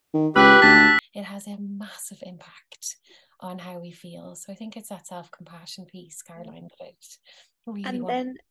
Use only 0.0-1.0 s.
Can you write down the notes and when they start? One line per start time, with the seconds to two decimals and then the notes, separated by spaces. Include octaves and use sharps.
0.14 D#3
0.36 C#2 G4 B4 E6 F#6 B6
0.62 D2 A5 B6